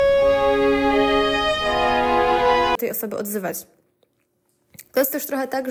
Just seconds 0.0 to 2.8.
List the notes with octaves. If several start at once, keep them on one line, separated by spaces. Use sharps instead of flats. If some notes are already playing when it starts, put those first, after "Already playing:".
Already playing: C#5
C#4 G#4
D#5
B3 F4 G#4
B4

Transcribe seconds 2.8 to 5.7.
tej osoby odzywać. To jest też trochę tak,